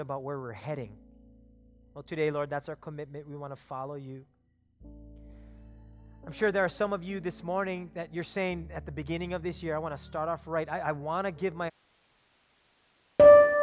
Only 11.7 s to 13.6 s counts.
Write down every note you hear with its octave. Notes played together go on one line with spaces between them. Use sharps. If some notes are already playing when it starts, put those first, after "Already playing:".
D5